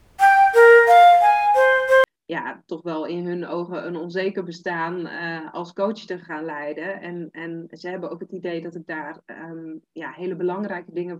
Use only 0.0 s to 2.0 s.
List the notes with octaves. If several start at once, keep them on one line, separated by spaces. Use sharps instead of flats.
G5
A#4
F5
G#5
C5
C5